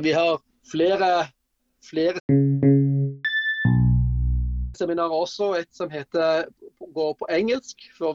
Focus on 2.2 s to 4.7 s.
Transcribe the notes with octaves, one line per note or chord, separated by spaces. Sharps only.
C#3
C#3
A6
B1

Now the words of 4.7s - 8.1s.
seminarer også. Et som heter, går på engelsk. For